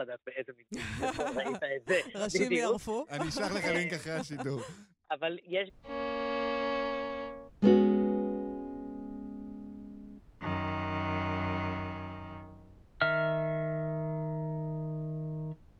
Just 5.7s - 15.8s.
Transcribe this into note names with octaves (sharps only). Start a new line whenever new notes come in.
A#3 C#4
G#3 B3 C#4 F#4
F#2 D#3
D#3 E5 F6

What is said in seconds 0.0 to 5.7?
לדעת באיזה מקום ראית את זה. ראשים יערפו. אני אשלח לך לינק אחרי השידור. אבל יש